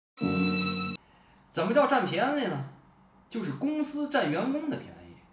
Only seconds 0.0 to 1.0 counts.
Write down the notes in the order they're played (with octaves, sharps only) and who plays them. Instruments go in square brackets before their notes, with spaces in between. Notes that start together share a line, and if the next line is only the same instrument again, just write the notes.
[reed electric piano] F#2 D3 A#3 [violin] E6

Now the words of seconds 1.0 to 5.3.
怎么叫占便宜呢？就是公司占员工的便宜，